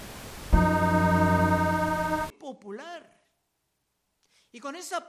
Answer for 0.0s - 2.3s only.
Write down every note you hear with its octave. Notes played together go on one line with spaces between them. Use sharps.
F#2 F3 D#4